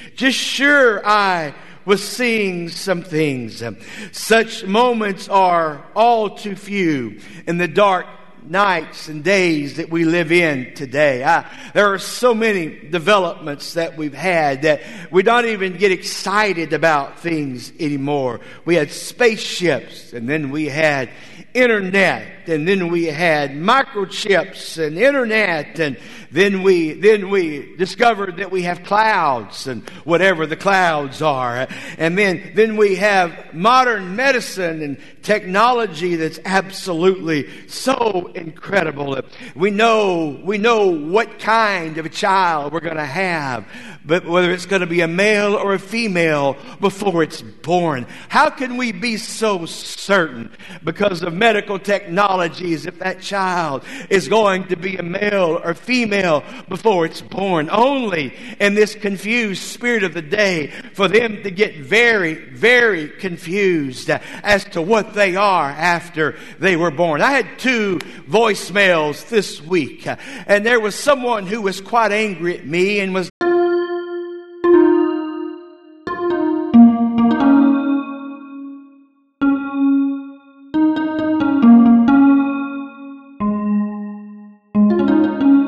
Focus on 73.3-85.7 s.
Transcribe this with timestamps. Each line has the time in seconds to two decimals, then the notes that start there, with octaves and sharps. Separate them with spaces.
73.41 F4
74.64 F4
74.74 D#4
76.07 F4
76.30 D#4
76.74 A#3
77.18 A#3
77.31 D#4
77.40 C#4
79.41 C#4
80.74 D#4
80.96 D#4
81.19 D#4
81.40 C#4
81.62 A#3
81.86 A#3
82.08 C#4
83.40 G#3
84.75 G#3
84.90 F4
84.99 C#4
85.08 D#4
85.24 D#4
85.41 C#4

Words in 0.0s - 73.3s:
just sure I was seeing some things. Such moments are all too few in the dark nights and days that we live in today. I, there are so many developments that we've had that we don't even get excited about things anymore. We had spaceships and then we had internet and then we had microchips and internet and then we then we discovered that we have clouds and whatever the clouds are. And then then we have modern medicine and technology that's absolutely so incredible. We know we know what kind of a child we're going to have but whether it's going to be a male or a female before it's born. How can we be so certain? Because of medical technologies if that child is going to be a male or female before it's born. Only in this confused spirit of the day for them to get very, very confused as to what they are after they were born. I had two voicemails this week, and there was someone who was quite angry at me and was